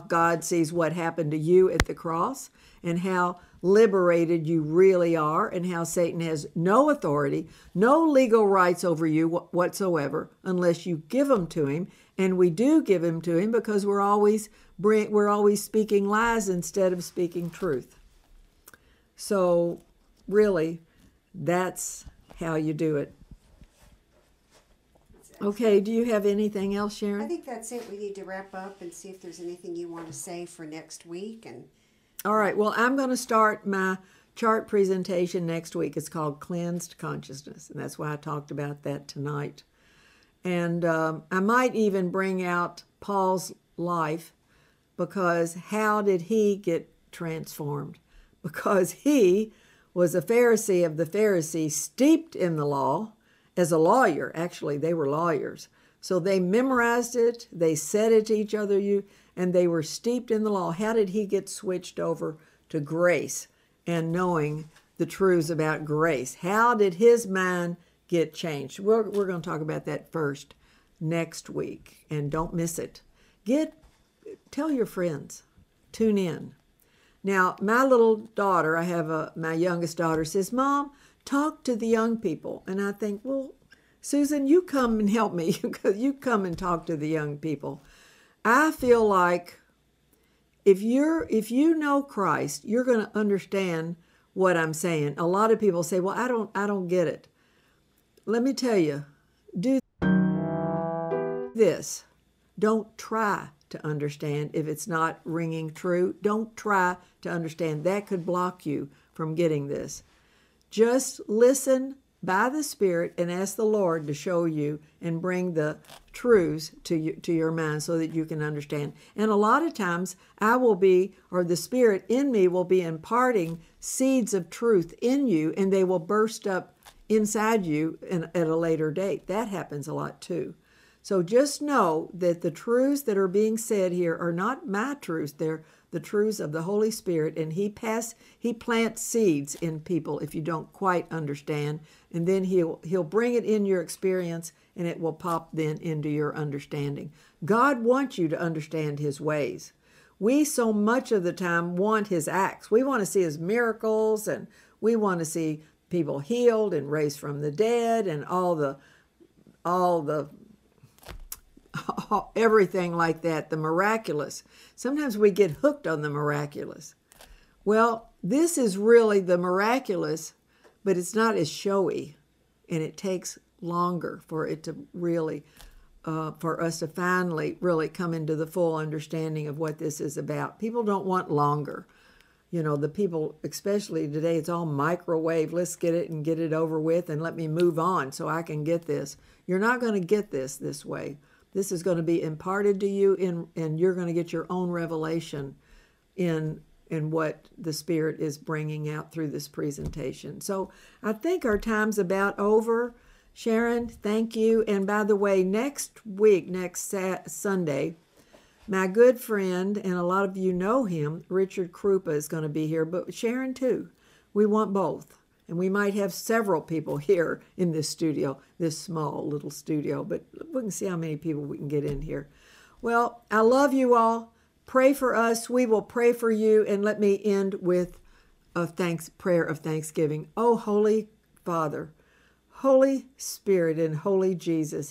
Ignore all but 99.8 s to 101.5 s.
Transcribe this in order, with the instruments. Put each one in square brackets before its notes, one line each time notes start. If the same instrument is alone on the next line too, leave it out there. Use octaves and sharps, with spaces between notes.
[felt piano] F#2 D#3 G6 [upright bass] F#3
[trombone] E3
[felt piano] B3 G4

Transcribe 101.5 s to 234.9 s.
this. Don't try to understand if it's not ringing true. Don't try to understand. That could block you from getting this. Just listen by the Spirit and ask the Lord to show you and bring the truths to you, to your mind so that you can understand. And a lot of times I will be or the Spirit in me will be imparting seeds of truth in you and they will burst up inside you in, at a later date. That happens a lot too. So just know that the truths that are being said here are not my truths. They're the truths of the Holy Spirit, and He pass He plants seeds in people if you don't quite understand, and then He'll He'll bring it in your experience, and it will pop then into your understanding. God wants you to understand His ways. We so much of the time want His acts. We want to see His miracles, and we want to see people healed and raised from the dead, and all the all the everything like that, the miraculous. Sometimes we get hooked on the miraculous. Well, this is really the miraculous, but it's not as showy, and it takes longer for it to really, uh, for us to finally really come into the full understanding of what this is about. People don't want longer. you know, the people, especially today, it's all microwave. Let's get it and get it over with and let me move on so I can get this. You're not going to get this this way. This is going to be imparted to you, in, and you're going to get your own revelation in in what the Spirit is bringing out through this presentation. So I think our time's about over. Sharon, thank you. And by the way, next week, next Sunday, my good friend, and a lot of you know him, Richard Krupa, is going to be here, but Sharon too. We want both. And we might have several people here in this studio, this small little studio, but we can see how many people we can get in here. Well, I love you all. Pray for us. We will pray for you. And let me end with a thanks prayer of thanksgiving. Oh, Holy Father, Holy Spirit, and Holy Jesus,